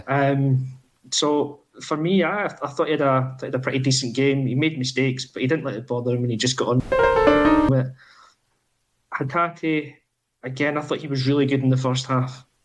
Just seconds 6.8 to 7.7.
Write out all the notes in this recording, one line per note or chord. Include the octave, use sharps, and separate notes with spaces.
C5
A#4
C5
A4
D4
D#4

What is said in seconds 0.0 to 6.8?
Um, so for me, I, I thought he had, a, he had a pretty decent game. He made mistakes, but he didn't let it bother him and he just got on